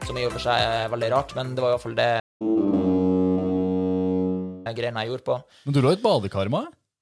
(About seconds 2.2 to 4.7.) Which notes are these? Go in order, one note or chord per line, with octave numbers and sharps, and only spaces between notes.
A2
G2
G2
F#2
F#2